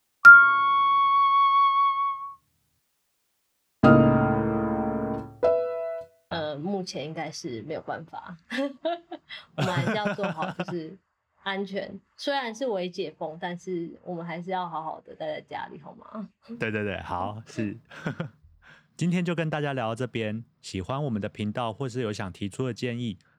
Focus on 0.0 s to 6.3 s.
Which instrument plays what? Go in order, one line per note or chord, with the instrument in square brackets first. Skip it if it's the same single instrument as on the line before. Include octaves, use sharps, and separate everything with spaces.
[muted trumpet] C#6 [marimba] F6
[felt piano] C#2 A2 A#3 D#4 D#6 F6
B4 E5